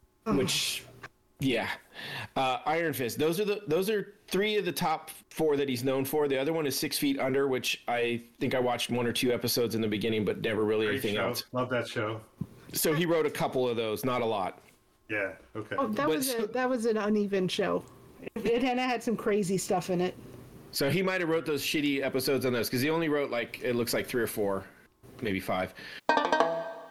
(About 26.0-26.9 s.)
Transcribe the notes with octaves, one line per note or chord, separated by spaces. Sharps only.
D#4
D4
F3
D#4
E3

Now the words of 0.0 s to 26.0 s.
which yeah, uh, Iron Fist. Those are the those are three of the top four that he's known for. The other one is Six Feet Under, which I think I watched one or two episodes in the beginning, but never really Great anything show. else. Love that show. So he wrote a couple of those, not a lot. Yeah. Okay. Oh, that But was a, that was an uneven show. It, and it had some crazy stuff in it. So he might have wrote those shitty episodes on those because he only wrote like it looks like three or four, maybe five.